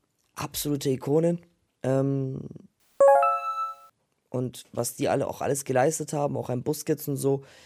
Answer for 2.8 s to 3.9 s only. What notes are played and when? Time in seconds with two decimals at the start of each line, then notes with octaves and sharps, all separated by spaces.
3.00 C#5
3.08 G#5
3.15 F5
3.23 E6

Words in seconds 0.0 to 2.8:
absolute Ikonen. Ähm,